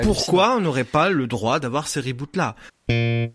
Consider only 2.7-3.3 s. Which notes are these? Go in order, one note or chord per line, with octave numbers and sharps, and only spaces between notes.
A#2